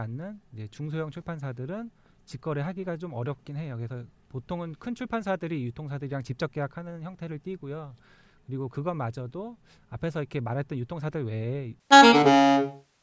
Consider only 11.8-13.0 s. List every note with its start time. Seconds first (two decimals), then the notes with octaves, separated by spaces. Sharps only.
11.92 C#4
12.03 A#3
12.13 D3
12.24 C#3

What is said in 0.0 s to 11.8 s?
않는 중소형 출판사들은 직거래하기가 좀 어렵긴 해요. 그래서 보통은 큰 출판사들이 유통사들이랑 직접 계약하는 형태를 띠고요. 그리고 그것마저도 앞에서 이렇게 말했던 유통사들 외에